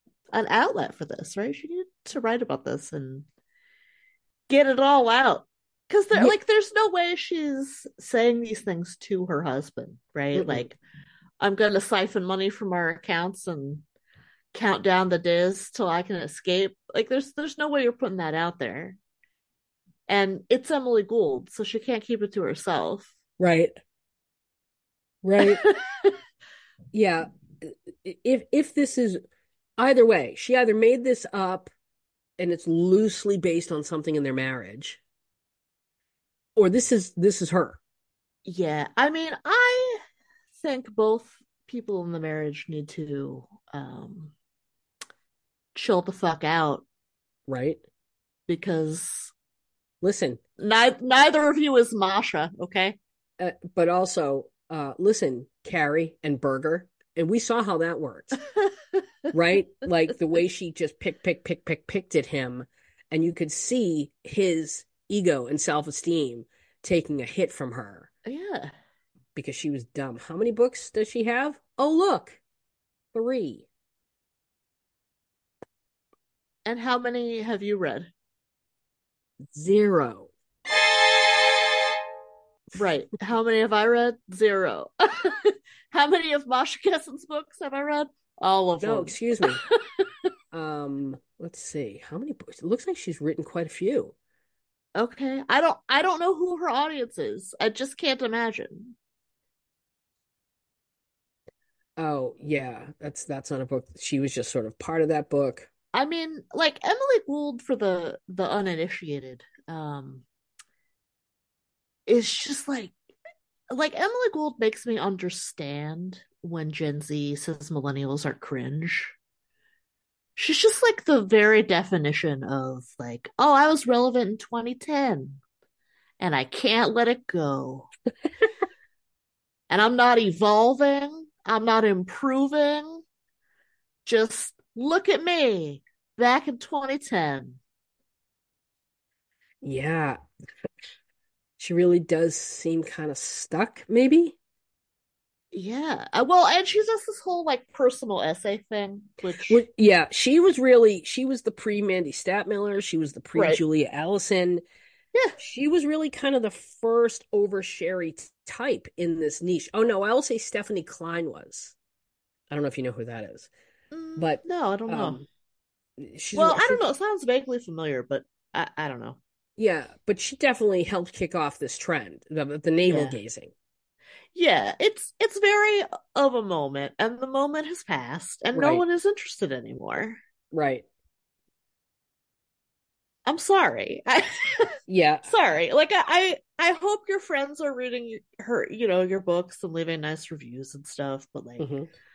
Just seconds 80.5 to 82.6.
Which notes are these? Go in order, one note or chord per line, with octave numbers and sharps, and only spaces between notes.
A4 C5 D#5 G#5 A6 C7